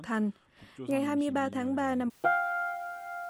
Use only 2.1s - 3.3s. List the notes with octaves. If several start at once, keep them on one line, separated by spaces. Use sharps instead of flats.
F5 G5